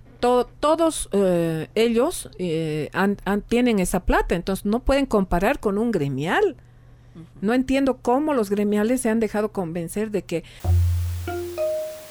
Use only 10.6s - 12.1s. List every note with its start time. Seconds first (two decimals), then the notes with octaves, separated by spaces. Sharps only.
10.64 F2
11.28 F4
11.58 D#5